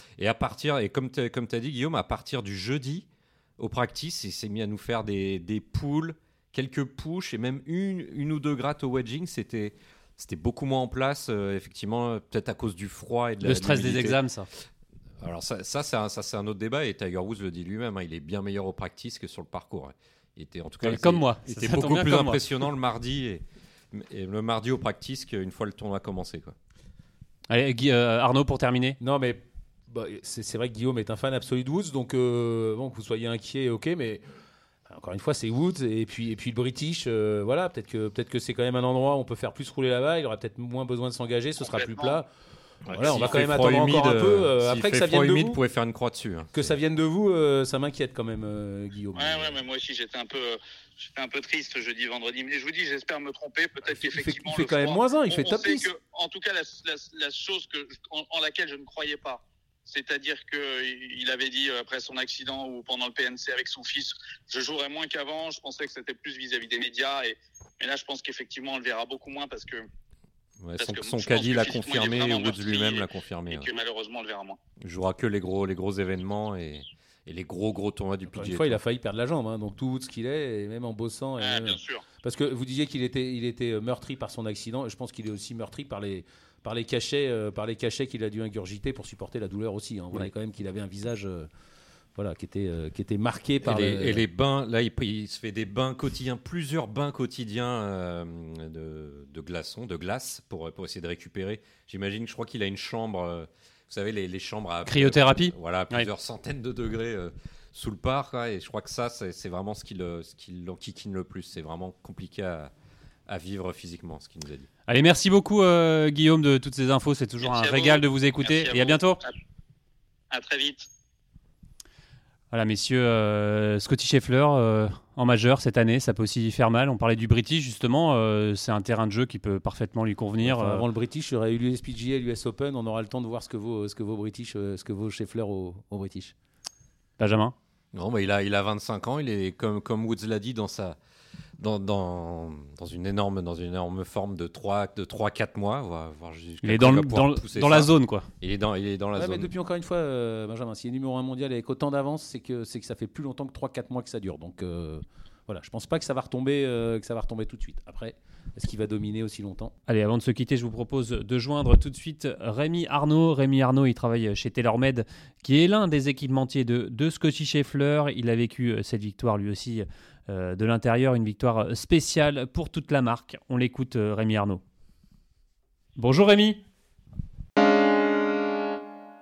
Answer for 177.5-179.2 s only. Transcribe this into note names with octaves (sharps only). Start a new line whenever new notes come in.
G#3 C#4 D4 F5